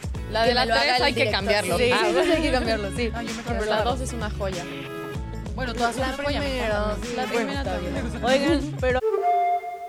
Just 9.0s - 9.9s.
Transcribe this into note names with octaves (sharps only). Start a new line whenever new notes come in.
A4
G4
F5